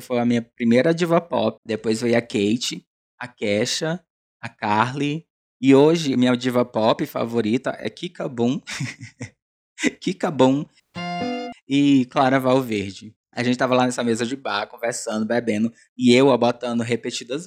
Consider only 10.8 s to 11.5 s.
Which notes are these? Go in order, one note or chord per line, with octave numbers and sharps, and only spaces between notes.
F3 F5
B3 D4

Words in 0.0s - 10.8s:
Foi a minha primeira diva pop. Depois veio a Kate, a Kesha, a Carly. E hoje minha diva pop favorita é Kika Boom. Kika Boom